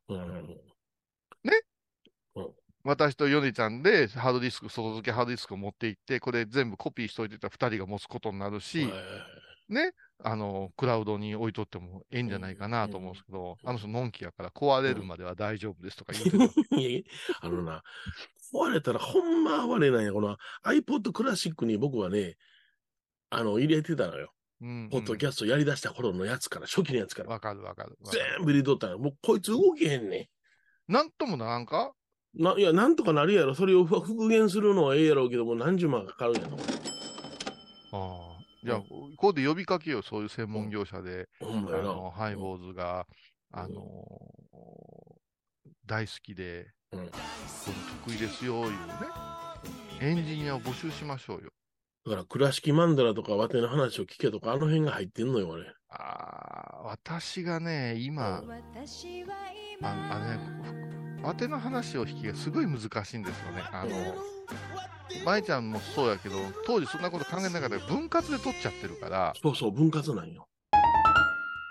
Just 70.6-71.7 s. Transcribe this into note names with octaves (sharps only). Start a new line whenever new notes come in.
G#5
A#5
A5
E6
F6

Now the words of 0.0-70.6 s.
そうやうん。私とヨネちゃんでハードディスク、外付けハードディスクを持って行って、これ全部コピーしといてた二人が持つことになるし、ね、あの、クラウドに置いとってもええんじゃないかなと思うんですけど、あの人のんきやから壊れるまでは大丈夫ですとか言ってた。いやいやあのな、壊れたらほんま哀れなんや。この iPod クラシックに僕はね、あの、入れてたのよ。うん、ポッドキャストやり出した頃のやつから、初期のやつから。わかるわかる。全部入れとったの。もうこいつ動けへんねなんともならんか？ん。な、いや、なんとかなるやろ。それを復元するのはええやろうけども、何十万かかるんやろ。ああ。じゃあ、ここで呼びかけよう、そういう専門業者で、ほん。あの、ハイボーズが、うんあの大好きで、うん得意ですよ、いうね。エンジニアを募集しましょうよ。だから、倉敷マンダラとか、わての話を聞けとか、あの辺が入ってんのよ、俺。ああ、私がね、今、うああのね、当ての話を引きがすごい難しいんですよね。あの、舞ちゃんもそうやけど、当時そんなこと考えなかったけど、分割で取っちゃってるから、そうそう、分割なんよ。